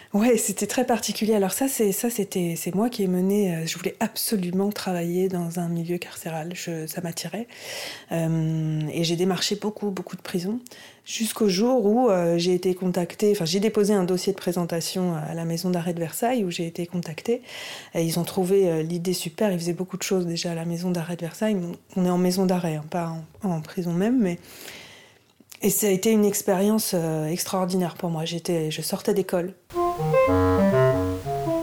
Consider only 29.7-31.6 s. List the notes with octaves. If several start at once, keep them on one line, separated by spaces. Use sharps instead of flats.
F4
D#3
C5
F#2
G3
C3
F#2
C#3
E4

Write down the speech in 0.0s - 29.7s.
Ouais, c'était très particulier. Alors ça, c'est ça, c'était c'est moi qui ai mené. Euh, je voulais absolument travailler dans un milieu carcéral. Ça m'attirait euh, et j'ai démarché beaucoup beaucoup de prisons jusqu'au jour où euh, j'ai été contactée. Enfin, j'ai déposé un dossier de présentation à la maison d'arrêt de Versailles où j'ai été contactée. Et ils ont trouvé l'idée super. Ils faisaient beaucoup de choses déjà à la maison d'arrêt de Versailles. On est en maison d'arrêt, hein, pas en prison même, mais et ça a été une expérience euh, extraordinaire pour moi. J'étais, je sortais d'école,